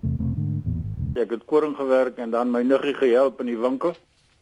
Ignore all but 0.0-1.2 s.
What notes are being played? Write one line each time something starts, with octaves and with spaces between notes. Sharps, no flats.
E2 C3 A3
E1 C3 A3 C4
G#2 D3 A3
A1 E2 A#2
G#1
E1 C#2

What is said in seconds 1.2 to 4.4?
Ek het koring gewerk en dan my niggie gehelp in die winkel.